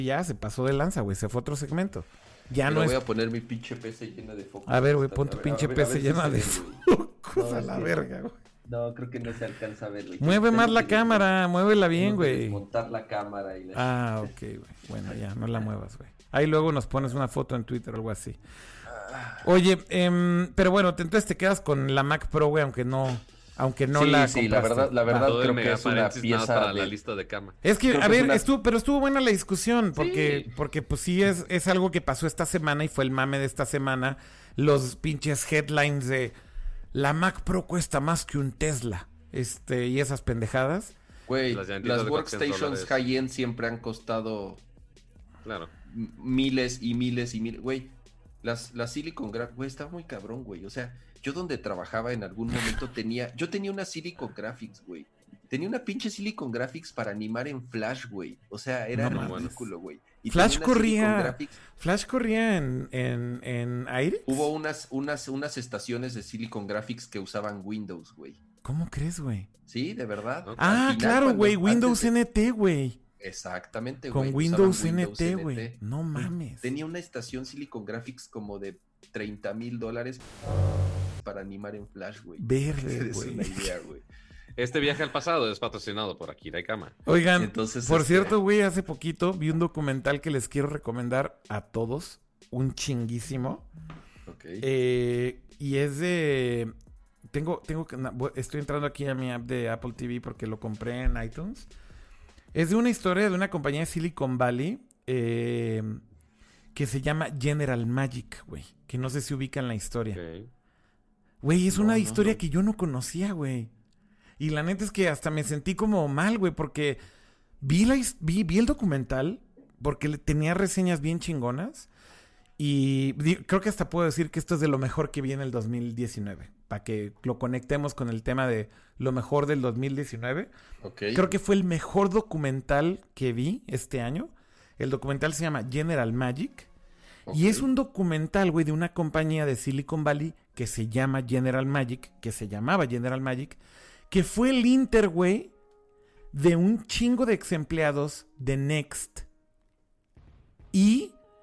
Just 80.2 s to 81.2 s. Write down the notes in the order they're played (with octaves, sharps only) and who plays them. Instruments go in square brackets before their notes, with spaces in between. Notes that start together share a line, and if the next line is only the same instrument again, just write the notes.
[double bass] G1 F#2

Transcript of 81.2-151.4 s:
para animar en Flash, güey. Verde, Es güey. una idea, güey. Este viaje al pasado es patrocinado por Akira y Kama. Oigan, Entonces, por este- cierto, güey, hace poquito vi un documental que les quiero recomendar a todos. Un chinguísimo. Ok. Eh, y es de. Tengo, tengo que. Estoy entrando aquí a mi app de Apple TV porque lo compré en iTunes. Es de una historia de una compañía de Silicon Valley eh, que se llama General Magic, güey. Que no sé si ubican la historia. Ok. Güey, es No, una no, historia no. que yo no conocía, güey. Y la neta es que hasta me sentí como mal, güey, porque vi, la, vi, vi el documental, porque tenía reseñas bien chingonas. Y creo que hasta puedo decir que esto es de lo mejor que vi en el 2019. Para que lo conectemos con el tema de lo mejor del 2019. ok. Creo que fue el mejor documental que vi este año. El documental se llama General Magic. Y es un documental, güey, de una compañía de Silicon Valley que se llama General Magic, que se llamaba General Magic, que fue el Inter, güey, de un chingo de ex empleados de Next. Y